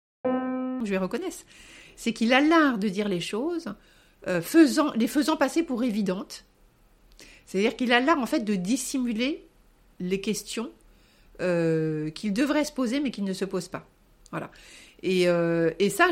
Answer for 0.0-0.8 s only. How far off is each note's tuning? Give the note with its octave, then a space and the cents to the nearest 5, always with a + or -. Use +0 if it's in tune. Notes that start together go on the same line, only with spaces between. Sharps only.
C4 -35